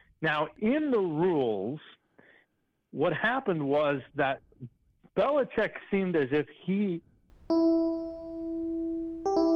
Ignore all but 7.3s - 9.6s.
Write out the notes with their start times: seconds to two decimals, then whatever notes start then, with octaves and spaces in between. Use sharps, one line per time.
7.50 E4
9.26 G4
9.36 E4